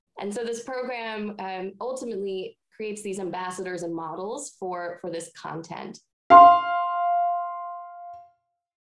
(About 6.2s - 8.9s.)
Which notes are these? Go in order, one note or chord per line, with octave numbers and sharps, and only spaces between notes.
F5 C6